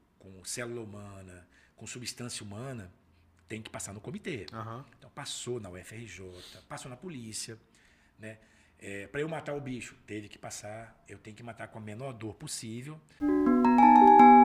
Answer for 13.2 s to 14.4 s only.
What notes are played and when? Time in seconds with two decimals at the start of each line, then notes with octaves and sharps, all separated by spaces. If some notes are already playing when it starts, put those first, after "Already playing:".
Already playing: D4
13.29 F#4
13.46 B3
13.65 B3 A#5
13.78 G#5
13.83 D#4 A5
13.96 G#5
14.01 G4
14.07 G#5
14.19 B3 G#5